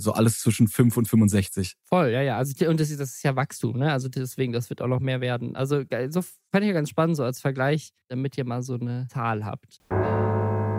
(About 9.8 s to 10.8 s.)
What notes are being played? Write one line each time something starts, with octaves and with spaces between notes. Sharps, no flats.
G#1 G#2 F#3 A3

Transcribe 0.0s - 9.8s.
So alles zwischen 5 und 65. Voll, ja, ja. Also, und das, das ist ja Wachstum, ne? Also deswegen, das wird auch noch mehr werden. Also so fand ich ja ganz spannend, so als Vergleich, damit ihr mal so eine Zahl habt.